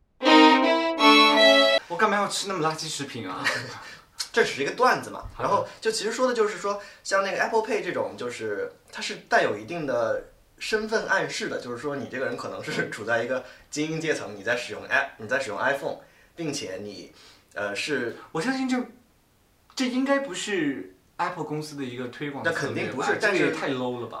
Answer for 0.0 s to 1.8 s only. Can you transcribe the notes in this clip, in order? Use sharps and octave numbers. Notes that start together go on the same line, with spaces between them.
C4 D#4 A#4
E4
A3 D4 C#6 E6
C#4 E5 B6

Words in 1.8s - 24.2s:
我干嘛要吃那么垃圾食品啊？这只是一个段子嘛。然后就其实说的就是说，像那个 Apple Pay 这种，就是它是带有一定的 身份暗示的，就是说你这个人可能是处在一个精英阶层，你在使用 App，你在使用 iPhone，并且你呃是我相信这 这应该不是 Apple 公司的一个推广那肯定不是这但是太 low 了吧？